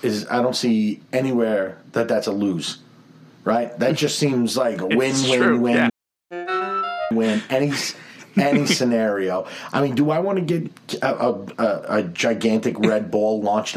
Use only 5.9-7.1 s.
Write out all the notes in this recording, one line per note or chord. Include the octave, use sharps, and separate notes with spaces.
F3
F#4 E6
G3
F5
D#5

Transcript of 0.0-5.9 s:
Is I don't see anywhere that that's a lose, right? That just seems like a win, win, win, yeah.